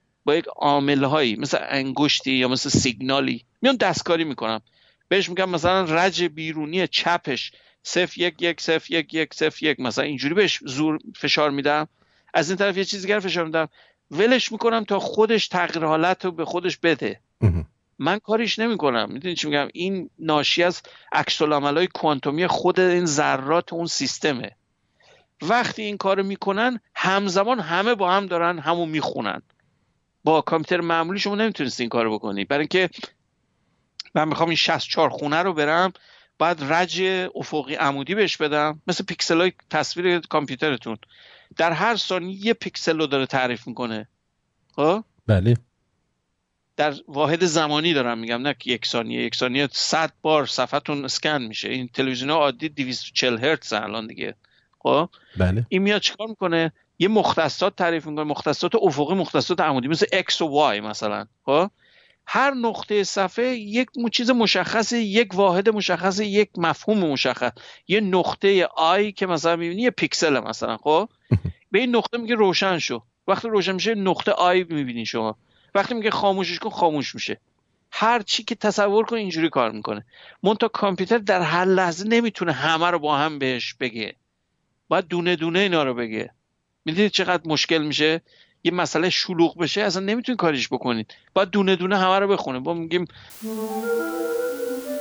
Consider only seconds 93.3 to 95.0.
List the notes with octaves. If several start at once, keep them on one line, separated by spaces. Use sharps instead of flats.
A3
A3
G5
A#4
E4
B4
A#4
B4
C#4
C4
D5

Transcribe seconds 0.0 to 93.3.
با یک عامل هایی مثل انگشتی یا مثل سیگنالی میام دستکاری می‌کنم. بهش میگم مثلا رج بیرونی چپش. صف یک یک صف یک یک صف یک. مثلا اینجوری بهش زور فشار میدم. از این طرف یه چیزی دیگر فشار میدم. ولش می‌کنم تا خودش تغییر حالت رو به خودش بده. من کاریش نمی‌کنم. می‌دونی چی میگم؟ این ناشی از عکس های کوانتومی خود این ذرات اون سیستمه. وقتی این کارو می‌کنن همزمان همه با هم دارن همو می‌خونن. با کامپیوتر معمولی شما نمی‌تونید این کارو بکنی. برای اینکه من می‌خوام این 64 خونه رو برم بعد رج افقی عمودی بهش بدم مثل پیکسل های تصویر کامپیوترتون. در هر ثانیه یه پیکسل رو داره تعریف می‌کنه. خب؟ بله. در واحد زمانی دارم میگم نه یک ثانیه یک ثانیه. 100 بار صفحتون اسکن میشه. این تلویزیون عادی 240 هرتز الان دیگه. خب؟ بله. این میاد چیکار می‌کنه؟ یه مختصات تعریف می‌کنه. مختصات افقی مختصات عمودی مثل x و y مثلا. خب؟ هر نقطه صفحه یک چیز مشخص یک واحد مشخص یک مفهوم مشخص. یه نقطه آی که مثلا می‌بینی یه پیکسل مثلا. خب؟ به این نقطه میگه روشن شو. وقتی روشن میشه نقطه آی می‌بینی شما. وقتی میگه خاموشش کن خاموش میشه. هر چی که تصور کن اینجوری کار می‌کنه. مونتا کامپیوتر در هر لحظه نمی‌تونه همه رو با هم بهش بگه. باید دونه دونه اینا رو بگه. می‌دونید چقدر مشکل میشه؟ یه مسئله شلوغ بشه اصلا نمی‌تونید کاریش بکنید باید دونه دونه همه رو بخونه. با میگیم